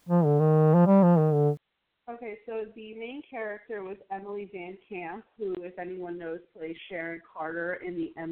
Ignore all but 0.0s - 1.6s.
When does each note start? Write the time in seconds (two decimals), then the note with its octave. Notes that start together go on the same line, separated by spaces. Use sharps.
0.09 F3
0.25 D3
0.40 D#3
0.75 F3
0.87 G3
1.03 F3
1.18 D#3
1.33 D3